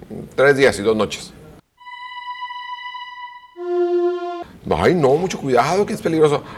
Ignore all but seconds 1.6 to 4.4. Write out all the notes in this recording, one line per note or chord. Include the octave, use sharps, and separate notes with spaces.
B5
F4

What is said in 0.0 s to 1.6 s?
tres días y dos noches.